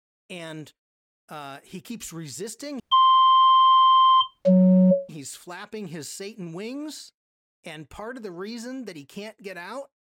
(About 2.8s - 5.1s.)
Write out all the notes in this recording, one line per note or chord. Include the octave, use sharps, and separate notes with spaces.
C6
F#3